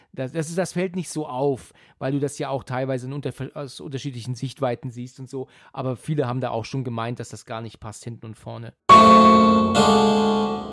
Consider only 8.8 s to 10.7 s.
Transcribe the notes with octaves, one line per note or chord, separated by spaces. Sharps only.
F#2 F3 A3 F4 C#6
D3 G#3 D4 F4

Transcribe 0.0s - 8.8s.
Das, das, ist, das fällt nicht so auf, weil du das ja auch teilweise in unter, aus unterschiedlichen Sichtweiten siehst und so. Aber viele haben da auch schon gemeint, dass das gar nicht passt hinten und vorne,